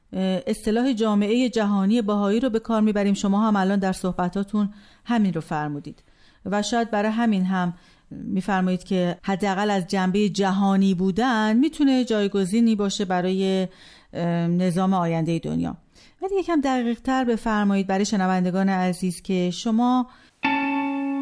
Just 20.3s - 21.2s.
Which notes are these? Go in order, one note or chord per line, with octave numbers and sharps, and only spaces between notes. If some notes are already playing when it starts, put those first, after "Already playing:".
C#4 A5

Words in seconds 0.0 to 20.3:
اصطلاح جامعه جهانی باهایی رو به کار می‌بریم. شما هم الان در صحبتاتون همین رو فرمودید. و شاید برای همین هم میفرمایید که حداقل از جنبه جهانی بودن می‌تونه جایگزینی باشه برای نظام آینده دنیا. ولی یکم دقیق تر بفرمایید برای شنوندگان عزیز که شما